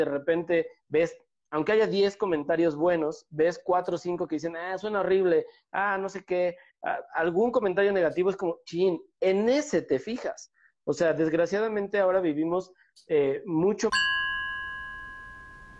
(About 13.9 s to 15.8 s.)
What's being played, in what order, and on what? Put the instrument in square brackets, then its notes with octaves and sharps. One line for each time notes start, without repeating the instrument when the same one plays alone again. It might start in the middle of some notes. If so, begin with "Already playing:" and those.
[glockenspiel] C6 G6 G#6 F7 F#7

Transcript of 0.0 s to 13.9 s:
repente ves aunque haya 10 comentarios buenos, ves 4 o 5 que dicen, ah, suena horrible, ah, no sé qué, ah, algún comentario negativo es como, chin, en ese te fijas. O sea, desgraciadamente ahora vivimos eh, mucho